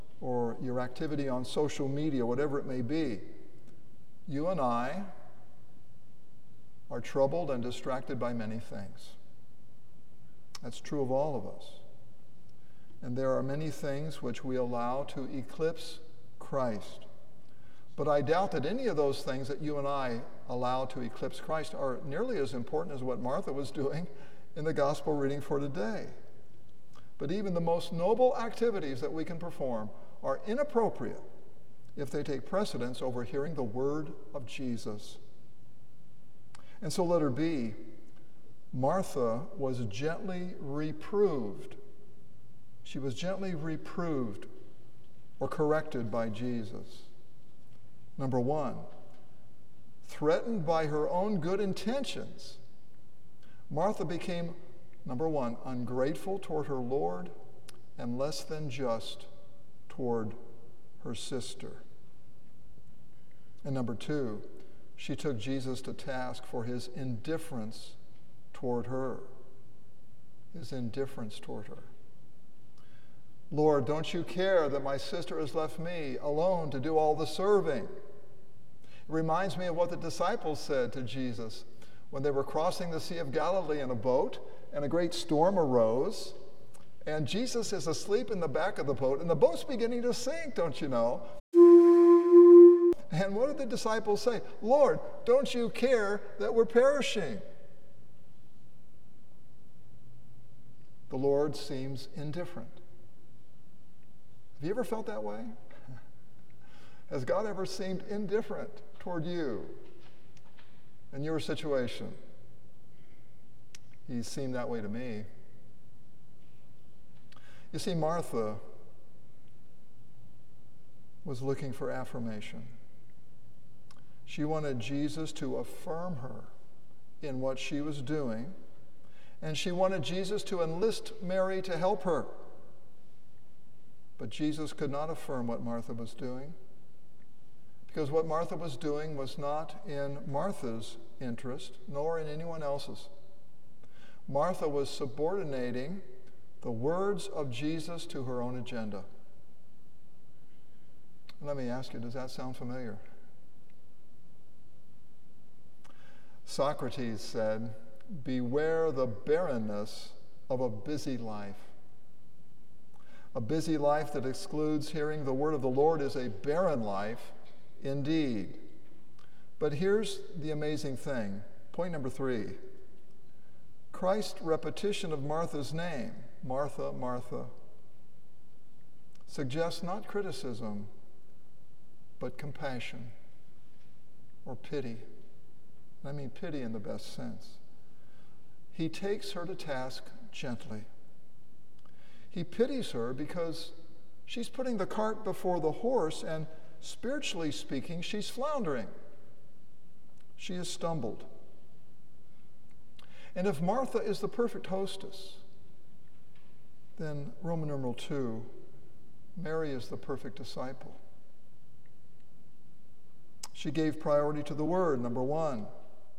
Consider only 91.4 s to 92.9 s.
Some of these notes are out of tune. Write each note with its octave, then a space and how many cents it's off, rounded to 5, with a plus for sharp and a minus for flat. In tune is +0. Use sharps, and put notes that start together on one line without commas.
F4 -25
F4 -5